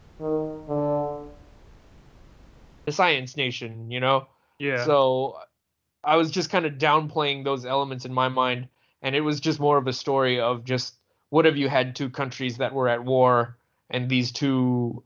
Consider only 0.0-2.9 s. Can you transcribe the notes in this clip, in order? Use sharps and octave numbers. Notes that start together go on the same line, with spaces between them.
D#3
D3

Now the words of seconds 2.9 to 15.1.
a science nation, you know? Yeah. So I was just kind of downplaying those elements in my mind, and it was just more of a story of just what have you had two countries that were at war, and these two